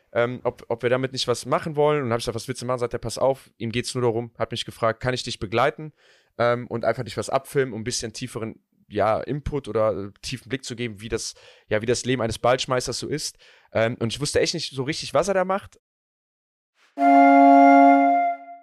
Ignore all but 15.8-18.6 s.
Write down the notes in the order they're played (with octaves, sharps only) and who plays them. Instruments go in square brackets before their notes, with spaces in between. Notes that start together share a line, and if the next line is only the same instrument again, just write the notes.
[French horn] C#4 [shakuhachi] F5